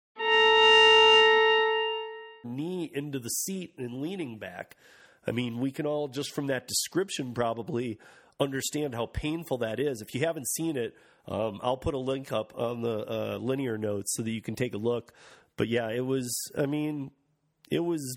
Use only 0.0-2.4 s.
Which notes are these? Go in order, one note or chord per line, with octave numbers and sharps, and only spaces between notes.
A4 A#5